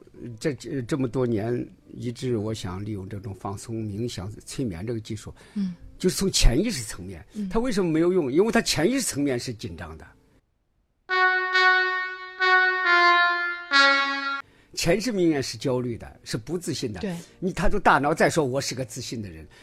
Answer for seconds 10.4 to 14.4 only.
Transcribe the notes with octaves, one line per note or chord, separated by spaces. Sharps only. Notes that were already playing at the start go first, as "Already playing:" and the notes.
F#4
F#4
F#4
F4
C#4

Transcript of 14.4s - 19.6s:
潜意识层面是焦虑的，是不自信的。对，你他说大脑再说我是个自信的人